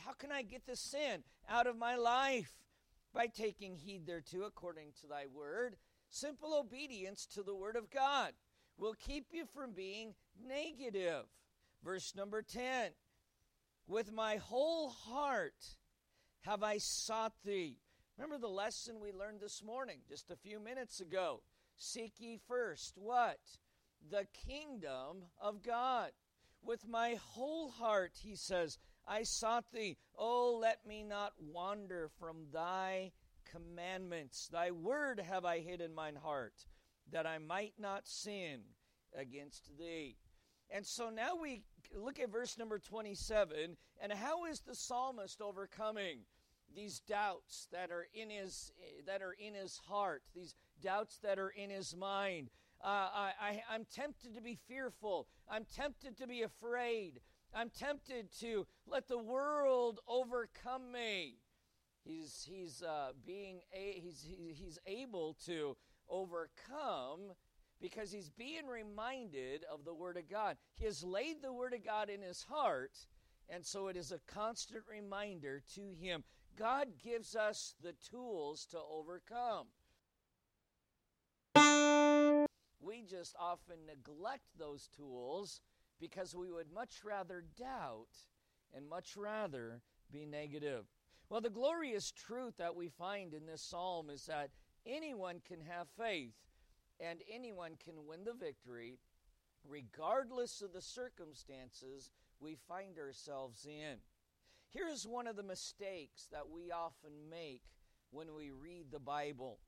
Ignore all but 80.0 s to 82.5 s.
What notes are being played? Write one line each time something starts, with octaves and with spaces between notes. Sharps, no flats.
D4